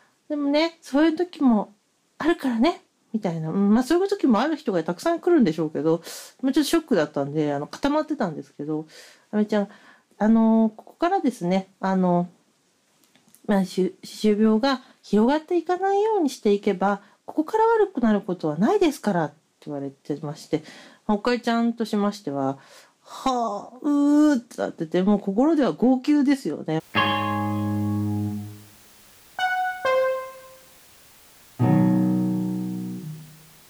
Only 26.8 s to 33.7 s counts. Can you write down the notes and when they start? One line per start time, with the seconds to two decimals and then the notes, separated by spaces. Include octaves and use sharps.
26.95 G#2 G#4 C#5 C6
29.39 F#5
29.85 C5
31.59 B2 D#3 F#3